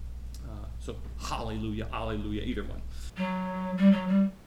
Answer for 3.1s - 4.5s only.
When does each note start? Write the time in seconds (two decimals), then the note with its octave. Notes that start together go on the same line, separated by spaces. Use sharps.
3.17 F#3
3.77 G3
3.92 F#3
4.08 G3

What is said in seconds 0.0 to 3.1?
Uh, so hallelujah, hallelujah, either one.